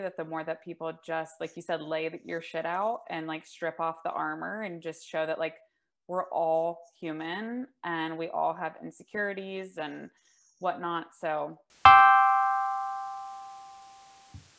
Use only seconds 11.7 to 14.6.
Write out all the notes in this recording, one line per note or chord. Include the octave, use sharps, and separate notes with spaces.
G5 C6 D6 E6 G6